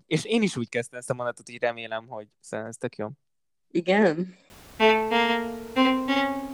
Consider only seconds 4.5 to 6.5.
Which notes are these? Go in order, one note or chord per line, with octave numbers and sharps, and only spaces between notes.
A3
A#3
C4
C#4